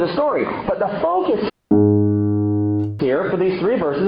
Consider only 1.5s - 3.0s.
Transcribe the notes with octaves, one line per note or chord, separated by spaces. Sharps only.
G#2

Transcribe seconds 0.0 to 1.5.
the story. But the focus